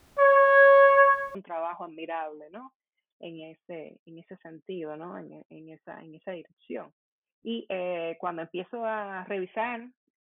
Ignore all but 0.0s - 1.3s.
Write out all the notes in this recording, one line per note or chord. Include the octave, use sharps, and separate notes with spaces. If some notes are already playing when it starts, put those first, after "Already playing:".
C#5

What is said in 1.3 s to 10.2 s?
un trabajo admirable, ¿no? En ese, en ese sentido, ¿no? En, en esa, en esa dirección. Y eh, cuando empiezo a revisar